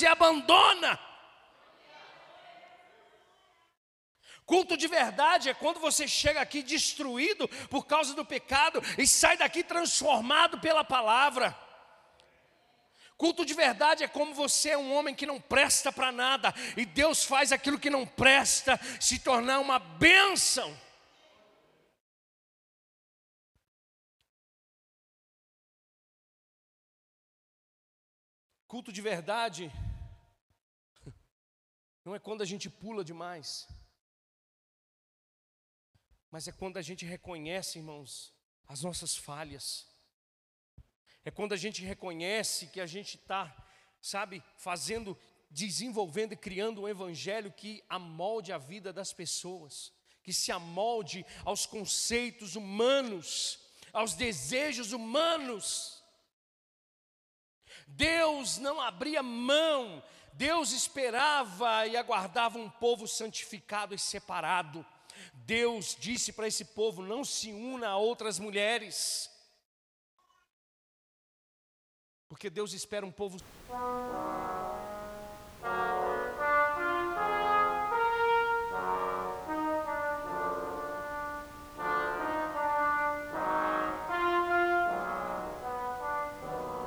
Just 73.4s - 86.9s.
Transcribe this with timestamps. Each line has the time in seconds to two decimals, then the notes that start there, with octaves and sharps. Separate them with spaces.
73.70 B3
74.08 D#2 D#3 F#3 A#3
74.46 G#3
75.61 D2 D3 F#3 A#3
76.00 B3
76.38 D4
76.77 F4
77.15 F2 F3 G#4
77.92 A#4
78.70 F#2 D3 F#3 A#4
79.47 D#4
79.85 D4
80.24 F#2 D3 F3 D4
80.63 D4
81.77 D2 D3 F3 D4
82.17 D#4
82.55 D4
83.32 G#1 G#2 F#3 D#4
84.09 F4
84.47 F4
84.86 B1 A#2 F#3 G#3
85.63 B3
86.01 D4
86.40 D#2 D#3 F#3 B3